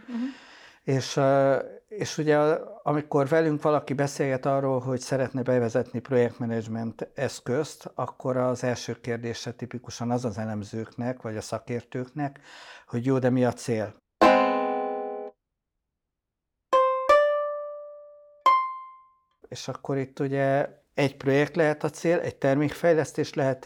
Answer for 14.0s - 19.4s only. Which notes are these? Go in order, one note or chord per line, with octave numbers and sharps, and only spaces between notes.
G#3 B3 C4 C5 F#5
C5
D5
C6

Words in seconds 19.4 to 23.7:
És akkor itt ugye egy projekt lehet a cél, egy termékfejlesztés lehet